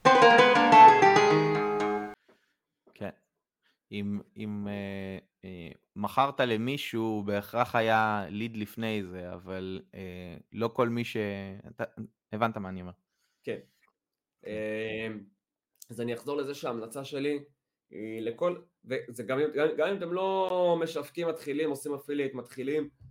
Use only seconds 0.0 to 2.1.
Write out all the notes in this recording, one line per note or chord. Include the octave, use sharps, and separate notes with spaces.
B3 C4 C5
B4
A#3 A#4
G#3
B3 B4
A#3 D4 A#4
A3 A4
B2
G#4
G3 G4
G#3 G#4
D#3
G#2
G#2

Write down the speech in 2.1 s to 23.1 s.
כן. אם, אם אה, אה, מכרת למישהו, בהכרח היה ליד לפני זה, אבל אה, לא כל מי ש... אתה, הבנת מה אני אומר. כן. כן. אה, אז אני אחזור לזה שההמלצה שלי לכל, וזה גם, גם, גם אם אתם לא משווקים מתחילים, עושים אפילייט מתחילים,